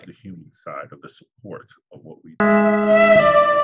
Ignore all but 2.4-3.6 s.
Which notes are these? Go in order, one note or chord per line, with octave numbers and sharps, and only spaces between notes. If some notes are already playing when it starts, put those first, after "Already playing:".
Already playing: G#3 E5
E5
D5